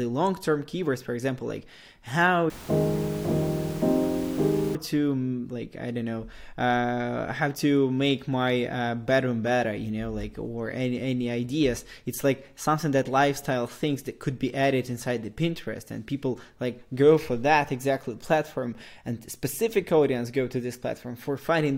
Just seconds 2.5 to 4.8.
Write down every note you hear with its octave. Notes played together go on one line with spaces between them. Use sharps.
F2 D#3 G#3
F2 D#3 G3
F3 C4 D#4 G4
D#3 G#3 D#4 G4